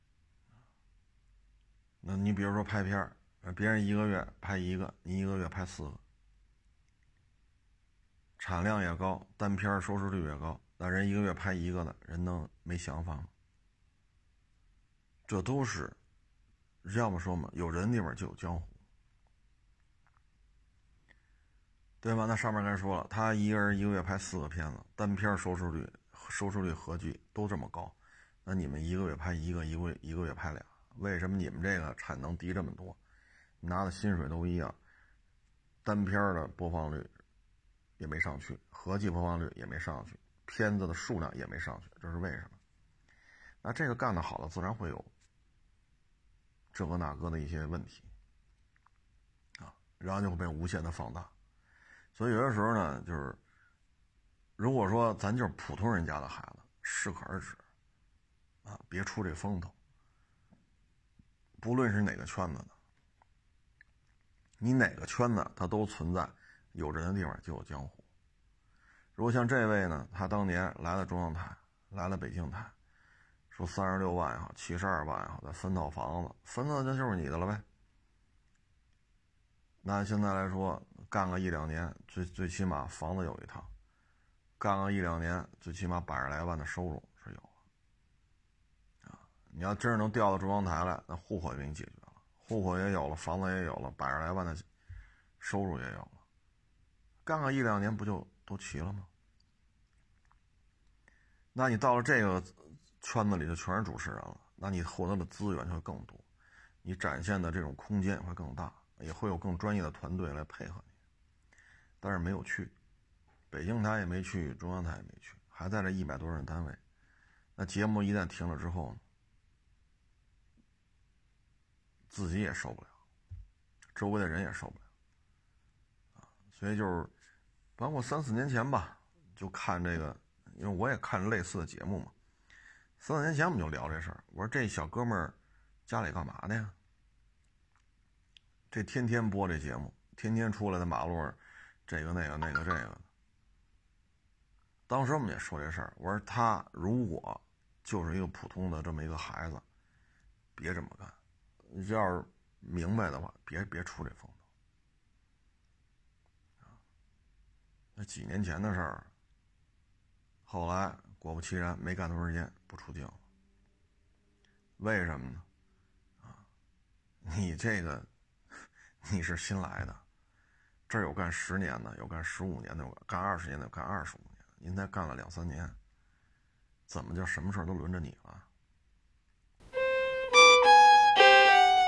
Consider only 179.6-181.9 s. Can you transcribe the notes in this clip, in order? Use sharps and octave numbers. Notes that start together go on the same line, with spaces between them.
C5
B4 D6
G#5
G4 C5
F#5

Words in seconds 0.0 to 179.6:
那你比如说拍片，别人一个月拍一个，你一个月拍四个，产量也高，单片收视率也高，那人一个月拍一个的人能没想法吗？这都是，要么说嘛，有人地方就有江湖。对吧？那上面该说了，他一个人一个月拍四个片子，单片收视率、收视率合计都这么高，那你们一个月拍一个，一个月一个月拍俩，为什么你们这个产能低这么多？拿的薪水都一样，单片的播放率也没上去，合计播放率也没上去，片子的数量也没上去，这是为什么？那这个干得好的，自然会有这个那个的一些问题啊，然后就会被无限的放大。所以有的时候呢，就是，如果说咱就是普通人家的孩子，适可而止，啊，别出这风头。不论是哪个圈子的，你哪个圈子它都存在，有人的地方就有江湖。如果像这位呢，他当年来了中央台，来了北京台，说三十六万也好，七十二万也好，再分套房子，分到那就是你的了呗。那现在来说。干个一两年，最最起码房子有一套；干个一两年，最起码百十来万的收入。你要真是能调到中央台来，那户口也给你解决了，户口也有了，房子也有了，百十来万的收入也有了。干个一两年，不就都齐了吗？那你到了这个圈子里，就全是主持人了，那你获得的资源就会更多，你展现的这种空间会更大，也会有更专业的团队来配合你。但是没有去，北京台也没去，中央台也没去，还在这一百多人单位。那节目一旦停了之后呢，自己也受不了，周围的人也受不了，啊，所以就是，包括三四年前吧，就看这个，因为我也看类似的节目嘛。三四年前我们就聊这事儿，我说这小哥们儿家里干嘛的呀？这天天播这节目，天天出来在马路上。这个那个那个这个，当时我们也说这事儿。我说他如果就是一个普通的这么一个孩子，别这么干。要是明白的话，别别出这风头。那几年前的事儿，后来果不其然，没干多长时间不出镜了。为什么呢？啊，你这个你是新来的。这有干十年的，有干十五年的，有干二十年的，有干二十五年的。您才干了两三年，怎么就什么事都轮着你了？